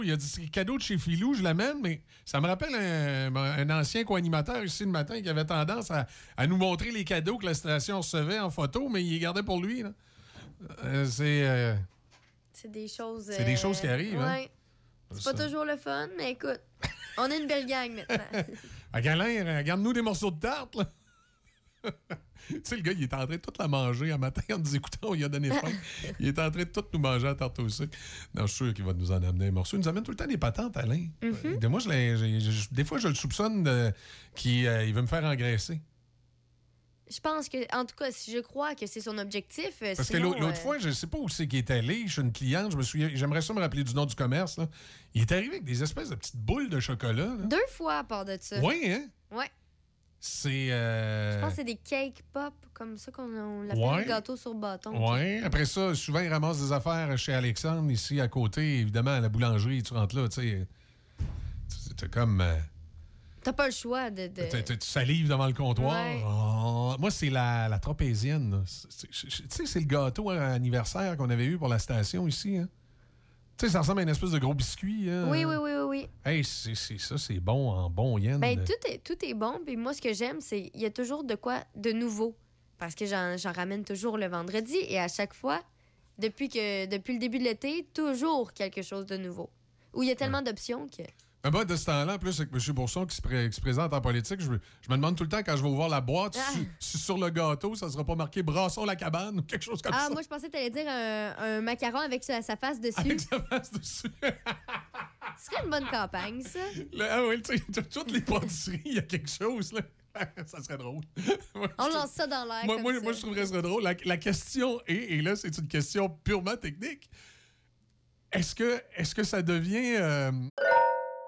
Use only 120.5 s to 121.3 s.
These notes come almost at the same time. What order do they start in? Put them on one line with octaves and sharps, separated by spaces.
C#5 C5 E5 F#5 A#5